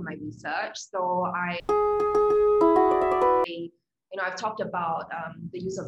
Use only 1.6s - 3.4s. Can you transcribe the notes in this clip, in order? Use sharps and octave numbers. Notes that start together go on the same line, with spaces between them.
G#4
G#4
G#4
G#4
E4
F#4
D5
E5
D5
B4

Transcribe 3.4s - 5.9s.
you know, I've talked about um, the use of